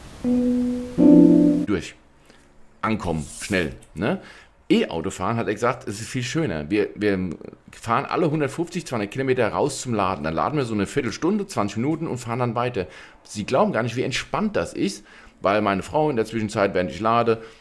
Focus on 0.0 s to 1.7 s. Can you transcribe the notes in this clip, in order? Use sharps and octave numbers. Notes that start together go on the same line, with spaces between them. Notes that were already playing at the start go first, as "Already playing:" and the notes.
B3
F3 B3 C4 D4 E4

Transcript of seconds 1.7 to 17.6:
durch. Ankommen, schnell. Ne? E-Auto fahren, hat er gesagt, es ist viel schöner. Wir, wir fahren alle 150, 200 Kilometer raus zum Laden. Dann laden wir so eine Viertelstunde, 20 Minuten und fahren dann weiter. Sie glauben gar nicht, wie entspannt das ist, weil meine Frau in der Zwischenzeit, während ich lade,